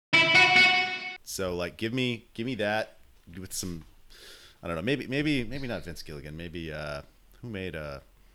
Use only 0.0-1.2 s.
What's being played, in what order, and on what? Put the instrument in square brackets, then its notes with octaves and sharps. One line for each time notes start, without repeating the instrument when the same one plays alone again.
[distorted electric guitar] E4
F#4
F#4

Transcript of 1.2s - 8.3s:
So like give me give me that with some I don't know, maybe maybe maybe not Vince Gilligan, maybe uh who made uh